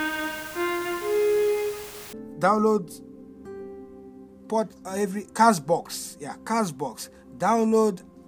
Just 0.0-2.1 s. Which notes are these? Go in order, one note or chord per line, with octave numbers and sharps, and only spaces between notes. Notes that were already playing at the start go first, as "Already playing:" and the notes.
Already playing: D#4
F4
G#4